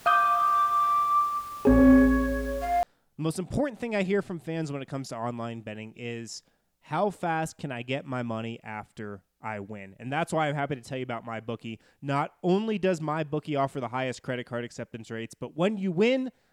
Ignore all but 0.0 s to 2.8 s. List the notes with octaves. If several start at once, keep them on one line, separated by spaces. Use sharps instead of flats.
F5 D6 D#6 G6
A1 C4 G#4 C#5
F5